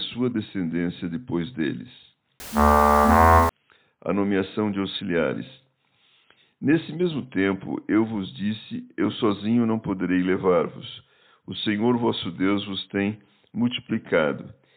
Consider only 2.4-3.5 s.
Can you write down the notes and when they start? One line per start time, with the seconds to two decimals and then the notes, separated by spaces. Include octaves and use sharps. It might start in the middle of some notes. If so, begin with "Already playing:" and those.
2.55 D2
3.07 E2